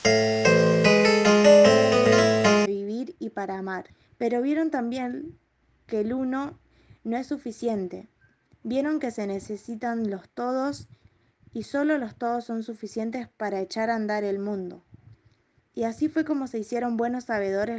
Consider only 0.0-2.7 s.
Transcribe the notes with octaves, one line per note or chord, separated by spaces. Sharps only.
A2 F5
A1 C5
G#3 B4
A4
G#3 F4
D4
A2 C4
B3
A2
F4
E4
G#3 F4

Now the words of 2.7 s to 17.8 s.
vivir y para amar. Pero vieron también que el uno no es suficiente. Vieron que se necesitan los todos y solo los todos son suficientes para echar a andar el mundo. Y así fue como se hicieron buenos sabedores